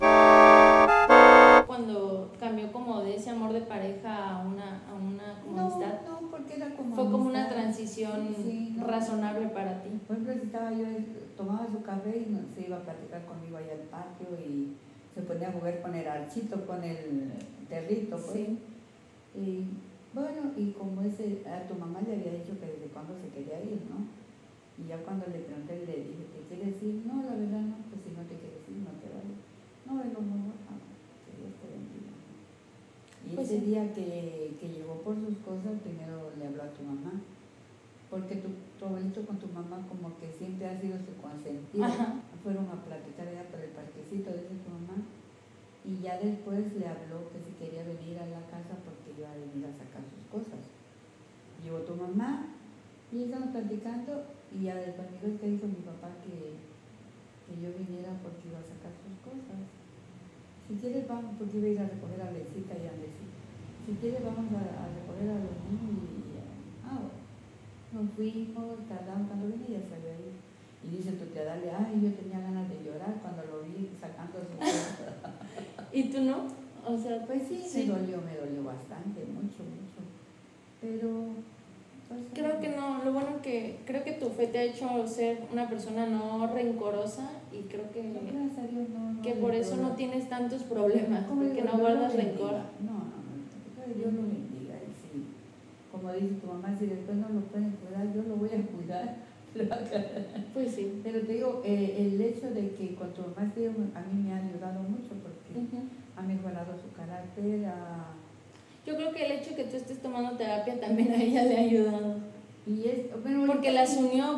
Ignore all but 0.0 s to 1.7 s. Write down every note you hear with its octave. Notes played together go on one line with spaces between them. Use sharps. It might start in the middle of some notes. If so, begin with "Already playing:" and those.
A3 D#4 G4 C#5 D6
G#4 F5 A5
B3 D#4 A4 C5 C#5 F5